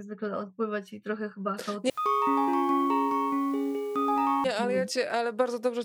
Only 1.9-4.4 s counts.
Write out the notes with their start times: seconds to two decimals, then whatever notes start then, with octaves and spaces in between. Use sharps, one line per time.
1.97 D#6
2.06 G#4 C#6
2.22 A#5
2.27 C#4
2.37 G#5
2.48 F4
2.53 C#6
2.69 C#4 C#6
2.90 G#4 A#5
3.11 C#4 C#6
3.32 C#4
3.54 G#4
3.75 G#4
3.95 C#4 D#6
4.08 G#5
4.16 C#4 A#5
4.27 C#6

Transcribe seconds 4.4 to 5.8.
Nie, ale ja cię, ale bardzo dobrze